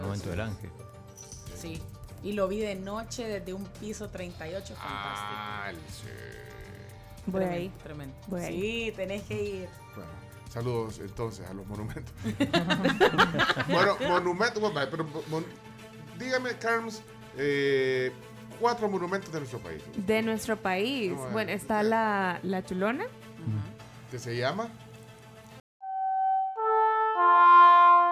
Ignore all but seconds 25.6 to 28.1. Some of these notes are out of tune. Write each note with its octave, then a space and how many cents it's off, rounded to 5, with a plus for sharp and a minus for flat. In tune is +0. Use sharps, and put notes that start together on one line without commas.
G5 -40
A4 -5
F4 +0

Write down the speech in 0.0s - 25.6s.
Monumento del Ángel. Sí. Y lo vi de noche desde un piso 38, fantástico. Ah, sí. Voy Tremendo, ahí. Tremendo. Voy ahí. sí, tenés que ir. Bueno, saludos entonces a los monumentos. bueno, monumentos, bueno, pero mon- dígame, Carms, eh, cuatro monumentos de nuestro país. De nuestro país. No, eh, bueno, está la, la Chulona. ¿Qué se llama?